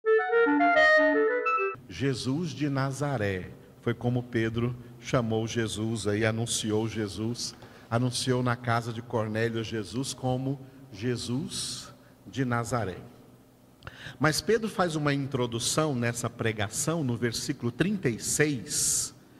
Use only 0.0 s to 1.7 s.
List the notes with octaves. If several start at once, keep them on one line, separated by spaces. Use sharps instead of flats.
A4
F#5
A#4
D4
F5
D#5
D4
A4
B4
E6
G4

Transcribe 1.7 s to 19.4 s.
Jesus de Nazaré foi como Pedro chamou Jesus aí, anunciou Jesus, anunciou na casa de Cornélio Jesus como Jesus de Nazaré. Mas Pedro faz uma introdução nessa pregação no versículo 36,